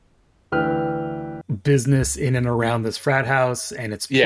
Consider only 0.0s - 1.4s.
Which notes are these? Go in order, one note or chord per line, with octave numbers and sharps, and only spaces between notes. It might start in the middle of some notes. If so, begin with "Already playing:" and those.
D2 E3 B4 G5 F6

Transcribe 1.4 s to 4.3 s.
business in and around this frat house and it's Yeah.